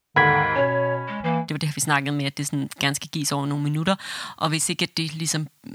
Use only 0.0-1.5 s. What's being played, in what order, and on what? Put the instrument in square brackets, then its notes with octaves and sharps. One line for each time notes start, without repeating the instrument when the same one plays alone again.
[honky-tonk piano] D#2 G#2 [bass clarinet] D3 [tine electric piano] B5 G#6 B6
[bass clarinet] B2 [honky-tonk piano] C#4 [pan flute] C#5
[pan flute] G#3
[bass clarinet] E3 [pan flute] A#3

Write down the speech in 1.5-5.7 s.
Det var det, vi snakkede med, at det sådan gerne skal gives over nogle minutter. Og hvis ikke at det ligesom